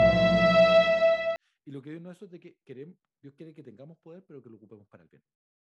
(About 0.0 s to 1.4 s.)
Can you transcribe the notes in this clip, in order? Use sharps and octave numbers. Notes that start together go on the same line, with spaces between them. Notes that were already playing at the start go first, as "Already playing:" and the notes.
Already playing: B1 A2 F3 E5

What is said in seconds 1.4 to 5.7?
Y lo que Dios no es de que queremos, Dios quiere que tengamos poder, pero que lo ocupemos para el bien.